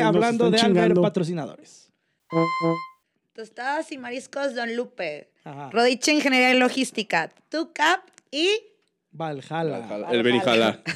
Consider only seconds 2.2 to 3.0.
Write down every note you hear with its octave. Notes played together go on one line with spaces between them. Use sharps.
E3 C6
E3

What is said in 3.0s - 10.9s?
Tostadas y mariscos Don Lupe. Ajá. Rodiche Ingeniería y Logística. Tucap y... Valhalla. Valhalla. El Berijala.